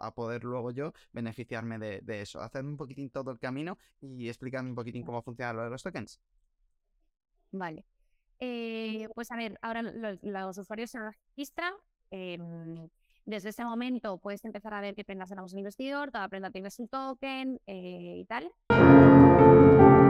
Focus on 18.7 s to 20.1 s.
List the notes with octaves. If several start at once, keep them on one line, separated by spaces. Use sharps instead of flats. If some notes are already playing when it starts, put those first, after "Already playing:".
Already playing: F1 A#4
F2 C#3 F3
F1
F2 C#3 F3
F1 A4
F2 C#3 F3
F1 G4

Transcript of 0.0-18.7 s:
A poder luego yo beneficiarme de, eso. Hacer un poquitín todo el camino y explicarme un poquitín cómo funciona lo de los tokens. Vale. Eh, pues a ver, ahora los, usuarios se registran. Em, desde ese momento puedes empezar a ver qué prendas tenemos en el investidor, cada prenda tiene su token eh, y tal